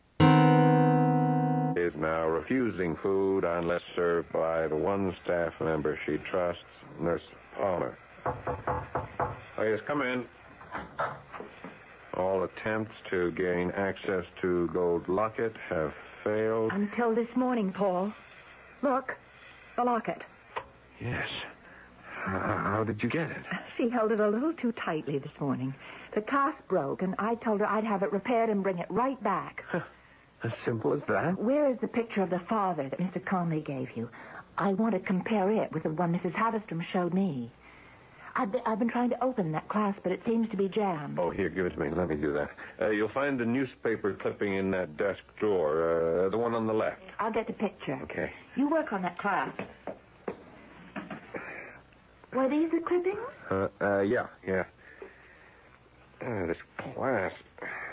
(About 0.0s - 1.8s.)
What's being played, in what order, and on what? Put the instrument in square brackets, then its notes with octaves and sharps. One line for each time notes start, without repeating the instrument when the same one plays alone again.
[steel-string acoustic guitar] D#3 B3 C4